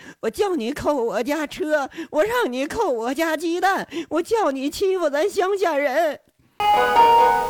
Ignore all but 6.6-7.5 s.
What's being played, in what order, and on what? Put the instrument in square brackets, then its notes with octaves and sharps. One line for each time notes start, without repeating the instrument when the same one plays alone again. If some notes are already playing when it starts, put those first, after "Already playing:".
Already playing: [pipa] G#4
G#3 B3
B2 A#4
G#3 B3